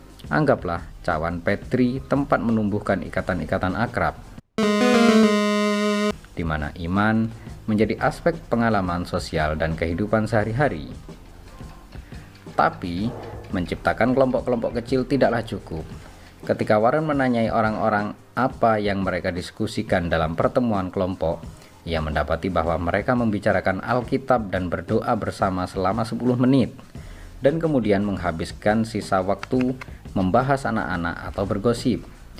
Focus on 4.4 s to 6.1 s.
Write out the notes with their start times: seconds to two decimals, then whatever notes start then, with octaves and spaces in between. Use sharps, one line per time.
4.58 A3
4.63 G#3
4.81 B3
4.94 A#3
5.09 A3
5.23 G#3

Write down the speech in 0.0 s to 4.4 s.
Anggaplah cawan Petri tempat menumbuhkan ikatan-ikatan akrab,